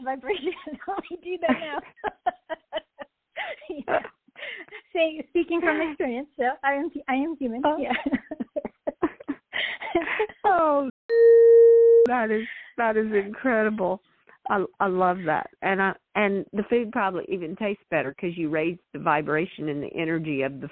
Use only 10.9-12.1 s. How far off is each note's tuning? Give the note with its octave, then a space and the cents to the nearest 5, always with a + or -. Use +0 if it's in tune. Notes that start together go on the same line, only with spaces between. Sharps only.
A#4 -15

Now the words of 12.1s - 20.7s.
that is that is incredible. I I love that, and I and the food probably even tastes better because you raise the vibration and the energy of the